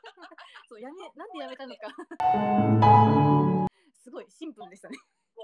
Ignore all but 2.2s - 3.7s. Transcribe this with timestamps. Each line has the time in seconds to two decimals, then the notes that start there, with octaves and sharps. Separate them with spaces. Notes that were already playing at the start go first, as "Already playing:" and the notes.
Already playing: F#5 A5
2.34 G#3
2.58 A2
2.82 A3 G#5 B5
3.07 D3
3.31 F#3